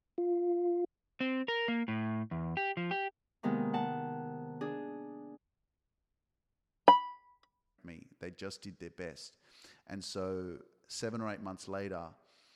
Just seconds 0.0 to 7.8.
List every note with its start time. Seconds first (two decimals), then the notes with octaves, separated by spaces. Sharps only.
0.18 F4
1.20 C4
1.48 A#4
1.68 A#3
1.88 A2
2.31 E2
2.57 G4
2.77 F3
2.91 G4
3.43 C3 D#3 G#3 A#3 B3
3.73 F#5 A5
4.61 D4 G#4
6.88 B5